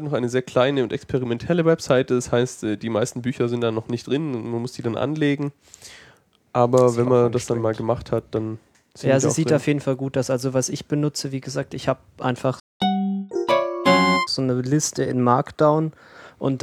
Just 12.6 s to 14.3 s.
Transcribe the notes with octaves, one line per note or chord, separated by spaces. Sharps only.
G3 F#5
F4 G4 A#4
F4 C#5 D5 E5 B5 C#6
F2 F#3 C#4 C6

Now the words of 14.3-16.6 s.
so eine Liste in Markdown und